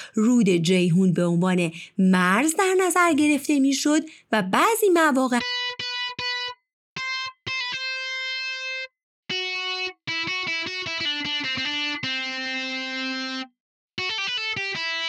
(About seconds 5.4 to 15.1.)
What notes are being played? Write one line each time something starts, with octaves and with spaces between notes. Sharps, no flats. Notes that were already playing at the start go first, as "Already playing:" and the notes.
B4
B4
B4
C5
C5
B4
C5
F#4
E4
F#4
E4
F#4
E4
E4
D4
D4
C4
C4
D4
C4
F#4
A4
G4
B4
A4
G4
E4